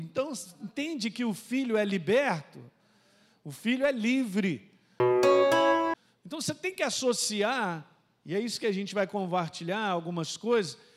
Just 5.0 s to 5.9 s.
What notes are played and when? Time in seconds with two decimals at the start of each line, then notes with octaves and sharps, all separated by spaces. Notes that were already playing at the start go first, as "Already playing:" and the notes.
Already playing: B2
5.23 C#4
5.52 E4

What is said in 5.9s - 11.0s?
Então, você tem que associar, e é isso que a gente vai compartilhar algumas coisas,